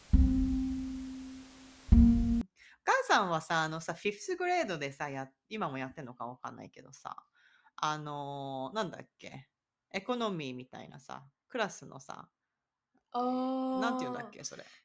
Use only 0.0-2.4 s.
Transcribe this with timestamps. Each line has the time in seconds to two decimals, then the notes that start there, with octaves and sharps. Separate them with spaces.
0.13 C4
1.92 A#3